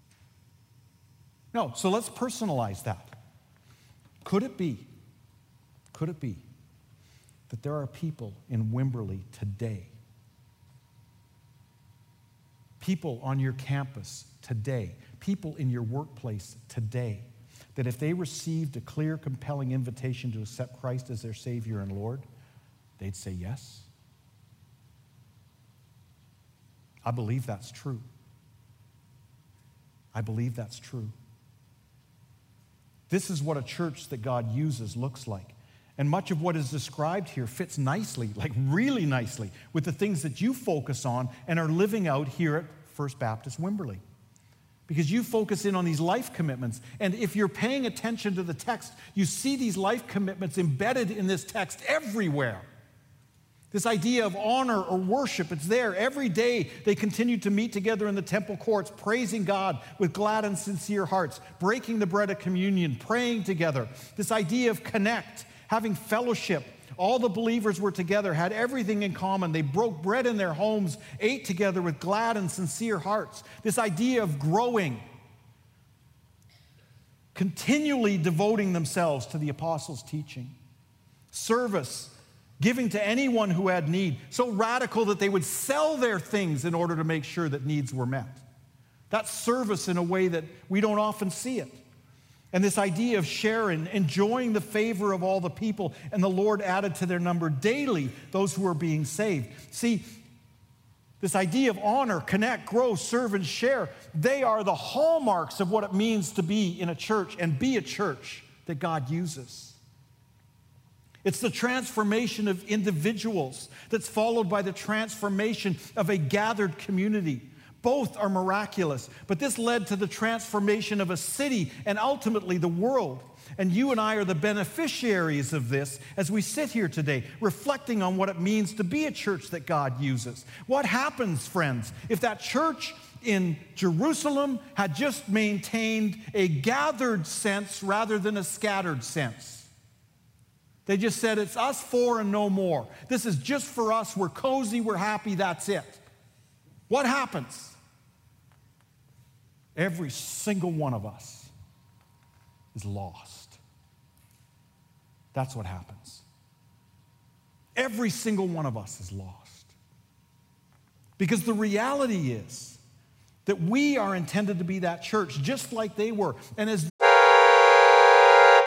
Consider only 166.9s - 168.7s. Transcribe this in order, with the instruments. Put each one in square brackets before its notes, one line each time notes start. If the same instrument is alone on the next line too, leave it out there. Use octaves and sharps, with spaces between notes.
[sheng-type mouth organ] G#4 A#4 B4 C#5 F5 G5